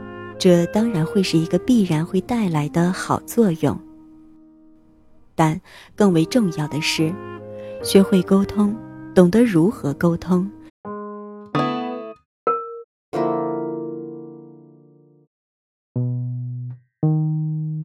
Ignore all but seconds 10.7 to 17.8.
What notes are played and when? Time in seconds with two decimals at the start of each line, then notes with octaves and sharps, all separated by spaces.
10.85 G#3
11.55 D3 A3 B3 E4 D#6
12.47 A#4
13.13 D3 F3 A#3 E4
15.96 B2
17.03 D#3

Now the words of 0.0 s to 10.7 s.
这当然会是一个必然会带来的好作用。但更为重要的是，学会沟通，懂得如何沟通，